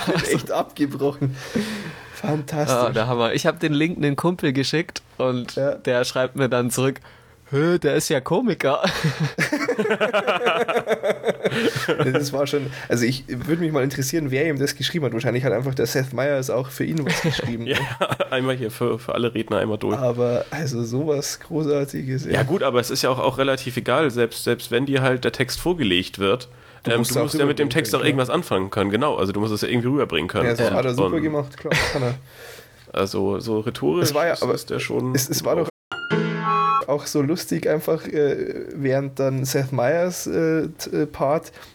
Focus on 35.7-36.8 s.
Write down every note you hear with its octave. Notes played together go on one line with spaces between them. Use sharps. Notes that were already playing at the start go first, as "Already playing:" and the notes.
F6
E3 G#3 A3
G#5 C#6 E6